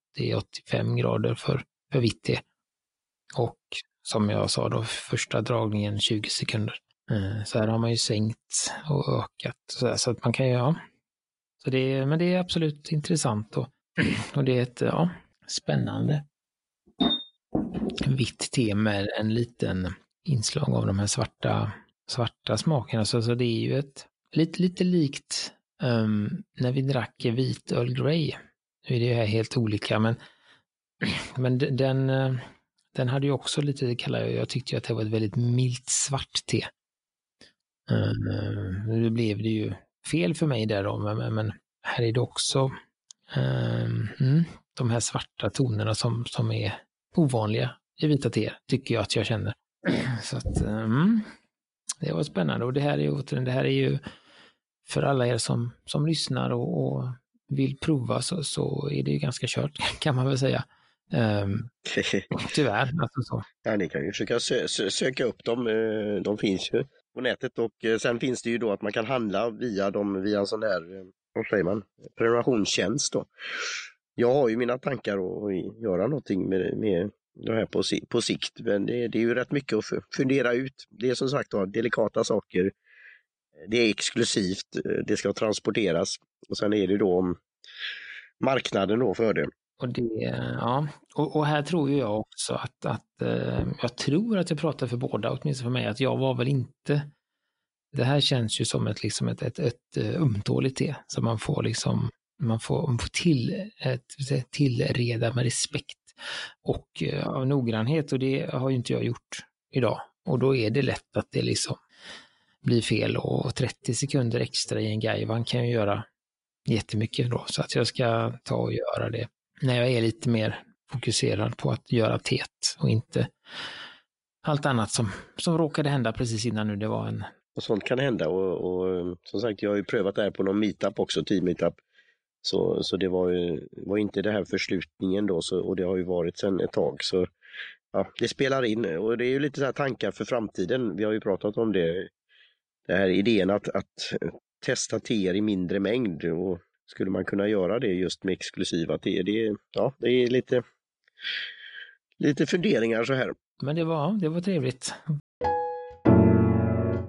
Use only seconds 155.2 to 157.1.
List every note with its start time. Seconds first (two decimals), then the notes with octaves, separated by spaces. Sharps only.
155.41 B4 G#5
156.05 F#2 A#2 A3 A#3 E4 F4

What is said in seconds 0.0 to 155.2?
80-85 grader för, för vitt te. Och som jag sa då, första dragningen 20 sekunder. Eh, Så här har man ju sänkt och ökat. Så, så att man kan ju, ja. Så det, är- men det är absolut intressant och, och det är ett, ja, spännande vitt te med en liten inslag av de här svarta, svarta smakerna. Så, så det är ju ett, lite, lite likt um, när vi drack vit Earl Grey. Nu är det ju här helt olika, men, men den, eh, den hade ju också lite, kallar jag, jag tyckte ju att det var ett väldigt milt svart te. Uh, nu blev det ju fel för mig där då, men, men- här är det också mm, de här svarta tonerna som, som är ovanliga i vita te, tycker jag att jag känner. Så att, mm, det var spännande och det här är återigen, det här är ju för alla er som, som lyssnar och, och vill prova så, så är det ju ganska kört, kan man väl säga. Um, tyvärr, alltså så. Ja, ni kan ju försöka sö sö söka upp dem. eh, De finns ju på nätet och eh, sen finns det ju då att man kan handla via dem via en sån här, eh, vad säger man, prenumerationstjänst då. Jag har ju mina tankar att göra någonting med, med det här på, på sikt, men det, det är ju rätt mycket att fundera ut. Det är som sagt då, delikata saker. Det är exklusivt, eh, det ska transporteras och sen är det då om marknaden då för det. Och, det, ja. och, och här tror ju jag också att, att eh, jag tror att jag pratar för båda, åtminstone för mig, att jag var väl inte det här känns ju som ett, liksom ett, ett, ett eh, ömtåligt te, så man får liksom, man får, man får till, ett, tillreda med respekt och ja, av noggrannhet och det har ju inte jag gjort idag. Och då är det lätt att det liksom blir fel och 30 sekunder extra i en gaivan kan ju göra jättemycket då. Så att jag ska ta och göra det när jag är lite mer fokuserad på att göra teet och inte allt annat som, som råkade hända precis innan nu. Det var en... Och sånt kan hända och, och eh, som sagt jag har ju prövat det här på någon meetup också, team meetup. Så, så det var ju var inte det här förslutningen då så, och det har ju varit sedan ett tag. Så ja, det spelar in och det är ju lite så här tankar för framtiden. Vi har ju pratat om det. Det här idén att, att testa teer i mindre mängd och skulle man kunna göra det just med exklusiva teer? Det, ja, det är lite, lite funderingar så här. Men det var, det var trevligt.